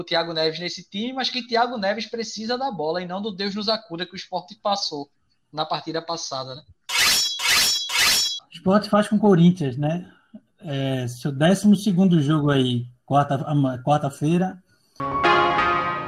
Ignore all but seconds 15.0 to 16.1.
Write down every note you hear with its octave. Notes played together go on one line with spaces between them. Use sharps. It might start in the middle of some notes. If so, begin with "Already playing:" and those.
Already playing: C#3 C#6
C#6
F3 G#3 F4 G#4
D#6
F3 D#6